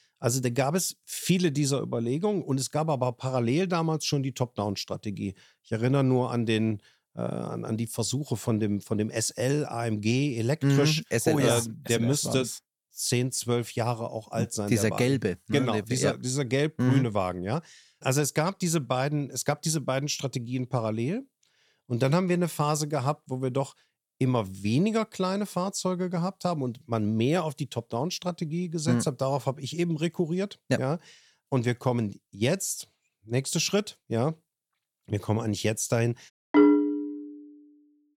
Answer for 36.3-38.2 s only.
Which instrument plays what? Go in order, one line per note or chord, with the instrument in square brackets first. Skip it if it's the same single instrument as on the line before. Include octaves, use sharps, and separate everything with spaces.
[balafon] D4 G#4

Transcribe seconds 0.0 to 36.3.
Also da gab es viele dieser Überlegungen und es gab aber parallel damals schon die Top-Down-Strategie. Ich erinnere nur an den äh, an, an die Versuche von dem von dem SL AMG elektrisch. Mhm, SL, oh, ja, der SLS müsste 10, 12 Jahre auch alt sein. Dieser gelbe. Ne? Genau, dieser, dieser gelb-grüne mhm. Wagen, ja. Also es gab diese beiden, es gab diese beiden Strategien parallel. Und dann haben wir eine Phase gehabt, wo wir doch immer weniger kleine Fahrzeuge gehabt haben und man mehr auf die Top-Down-Strategie gesetzt mhm. hat. Darauf habe ich eben rekurriert. Ja. ja. Und wir kommen jetzt, nächster Schritt, ja, wir kommen eigentlich jetzt dahin,